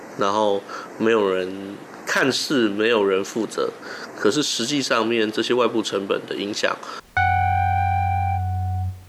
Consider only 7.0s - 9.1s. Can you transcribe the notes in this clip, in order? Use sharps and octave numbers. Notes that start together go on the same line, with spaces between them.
F#2 F#5 G5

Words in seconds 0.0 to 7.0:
然后没有人看似没有人负责。可是实际上面这些外部成本的影响，